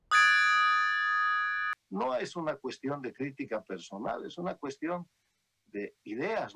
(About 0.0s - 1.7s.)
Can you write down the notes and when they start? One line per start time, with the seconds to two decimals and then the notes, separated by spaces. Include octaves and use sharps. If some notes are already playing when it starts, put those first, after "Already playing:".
0.11 D#6 F#6 G#6 A6 D7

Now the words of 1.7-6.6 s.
no es una cuestión de crítica personal, es una cuestión de ideas.